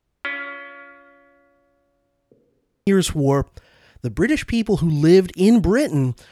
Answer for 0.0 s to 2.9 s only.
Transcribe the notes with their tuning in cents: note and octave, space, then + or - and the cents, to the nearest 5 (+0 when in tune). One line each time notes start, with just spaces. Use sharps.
C#4 +25 F4 +0